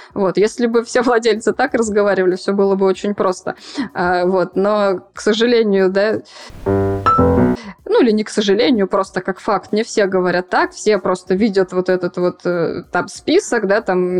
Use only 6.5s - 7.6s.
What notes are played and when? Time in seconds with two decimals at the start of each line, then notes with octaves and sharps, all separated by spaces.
6.66 G2
7.06 E6
7.18 F1
7.37 B1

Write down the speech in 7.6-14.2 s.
ну, или не к сожалению, просто просто как факт. Не все говорят так, все просто видят вот этот вот э, там список, да, там